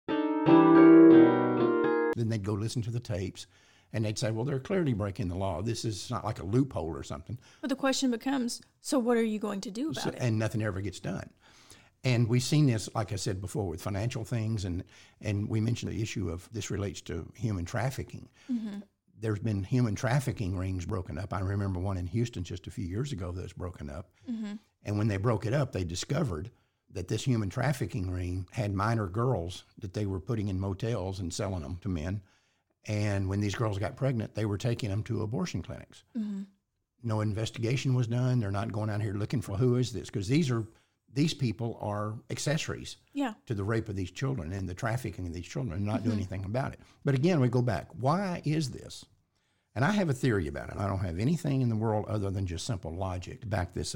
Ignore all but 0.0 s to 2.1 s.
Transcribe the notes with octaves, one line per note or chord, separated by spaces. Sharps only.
D4 D#4 A4
E3 G3 D4 E4
G4 A#4 C#5
B2 G3 D#4
A#3 F4
G#4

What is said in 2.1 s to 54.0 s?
Then they'd go listen to the tapes and they'd say, well, they're clearly breaking the law. This is not like a loophole or something. But the question becomes, so what are you going to do about So- it? and nothing ever gets done. And we've seen this, like I said before, with financial things, and and we mentioned the issue of this relates to human trafficking. Mm-hmm. There's been human trafficking rings broken up. I remember one in Houston just a few years ago that was broken up. Mm-hmm. And when they broke it up, they discovered that this human trafficking ring had minor girls that they were putting in motels and selling them to men. And when these girls got pregnant, they were taking them to abortion clinics mm-hmm. no investigation was done. They're not going out here looking for who is this because these are these people are accessories yeah. to the rape of these children and the trafficking of these children and not doing mm-hmm. anything about it. But again, we go back. Why is this? And I have a theory about it. I don't have anything in the world other than just simple logic to back this